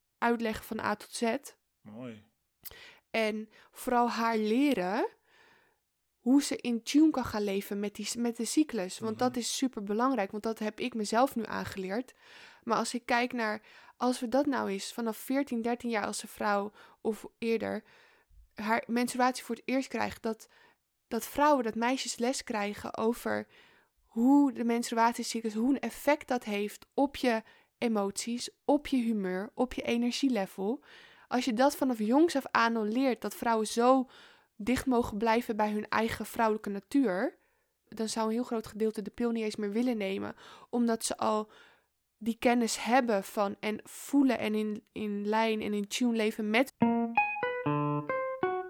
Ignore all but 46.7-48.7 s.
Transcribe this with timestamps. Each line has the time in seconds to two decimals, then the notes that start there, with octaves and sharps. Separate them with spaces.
46.82 A#3
47.17 G#5
47.43 B4
47.66 D3
48.09 C5
48.43 F#4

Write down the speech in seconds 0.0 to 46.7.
uitleggen van A tot Z. Mooi. En vooral haar leren hoe ze in tune kan gaan leven met, die, met de cyclus. Want dat Mhm. is super belangrijk, want dat heb ik mezelf nu aangeleerd. Maar als ik kijk naar, als we dat nou eens vanaf 14, 13 jaar als een vrouw of eerder haar menstruatie voor het eerst krijgt, dat, dat vrouwen, dat meisjes les krijgen over hoe de menstruatiecyclus, hoe een effect dat heeft op je emoties, op je humeur, op je energielevel. Als je dat vanaf jongs af aan al leert, dat vrouwen zo dicht mogen blijven bij hun eigen vrouwelijke natuur, dan zou een heel groot gedeelte de pil niet eens meer willen nemen, omdat ze al die kennis hebben van en voelen en in, in lijn en in tune leven met